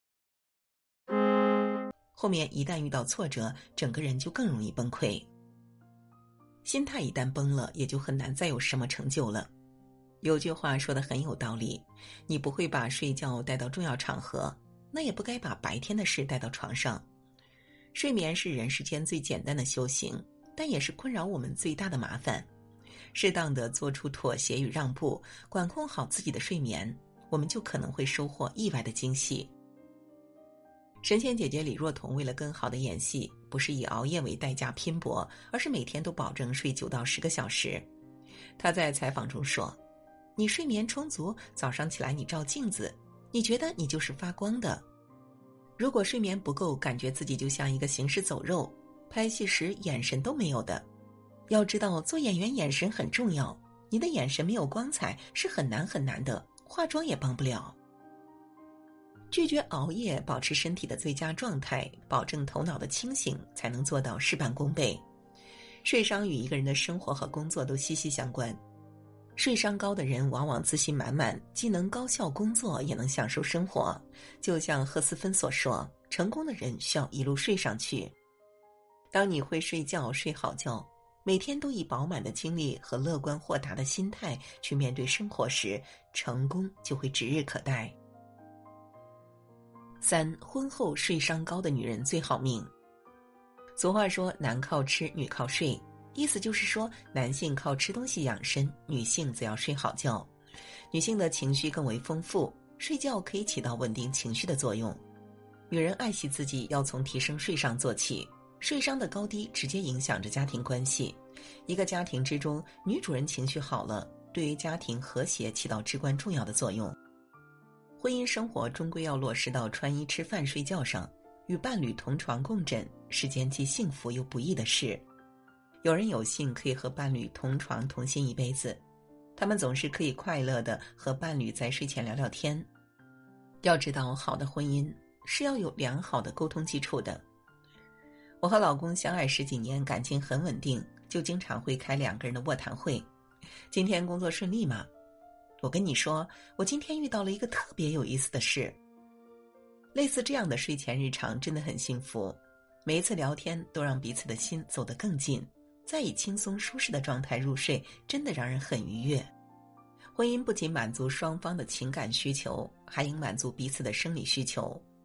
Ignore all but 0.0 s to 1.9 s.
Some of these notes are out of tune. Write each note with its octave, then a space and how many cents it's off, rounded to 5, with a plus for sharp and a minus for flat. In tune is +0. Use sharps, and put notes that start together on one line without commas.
G#3 +0 C4 -5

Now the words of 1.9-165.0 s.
后面一旦遇到挫折，整个人就更容易崩溃。心态一旦崩了，也就很难再有什么成就了。有句话说的很有道理：你不会把睡觉带到重要场合，那也不该把白天的事带到床上。睡眠是人世间最简单的修行，但也是困扰我们最大的麻烦。适当的做出妥协与让步，管控好自己的睡眠，我们就可能会收获意外的惊喜。神仙姐姐李若彤为了更好的演戏，不是以熬夜为代价拼搏，而是每天都保证睡九到十个小时。她在采访中说。你睡眠充足，早上起来你照镜子，你觉得你就是发光的。如果睡眠不够，感觉自己就像一个行尸走肉，拍戏时眼神都没有的。要知道，做演员眼神很重要，你的眼神没有光彩是很难很难的，化妆也帮不了。拒绝熬夜，保持身体的最佳状态，保证头脑的清醒，才能做到事半功倍。睡商与一个人的生活和工作都息息相关。睡商高的人往往自信满满，既能高效工作，也能享受生活。就像赫斯芬所说：“成功的人需要一路睡上去。”当你会睡觉、睡好觉，每天都以饱满的精力和乐观豁达的心态去面对生活时，成功就会指日可待。三，婚后睡商高的女人最好命。俗话说：“男靠吃，女靠睡。”意思就是说，男性靠吃东西养生，女性则要睡好觉。女性的情绪更为丰富，睡觉可以起到稳定情绪的作用。女人爱惜自己，要从提升睡上做起。睡商的高低直接影响着家庭关系。一个家庭之中，女主人情绪好了，对于家庭和谐起到至关重要的作用。婚姻生活终归要落实到穿衣、吃饭、睡觉上，与伴侣同床共枕是件既幸福又不易的事。有人有幸可以和伴侣同床同心一辈子，他们总是可以快乐的和伴侣在睡前聊聊天。要知道，好的婚姻是要有良好的沟通基础的。我和老公相爱十几年，感情很稳定，就经常会开两个人的卧谈会。今天工作顺利吗？我跟你说，我今天遇到了一个特别有意思的事。类似这样的睡前日常真的很幸福，每一次聊天都让彼此的心走得更近，再以轻松舒适的状态入睡，真的让人很愉悦。婚姻不仅满足双方的情感需求，还应满足彼此的生理需求。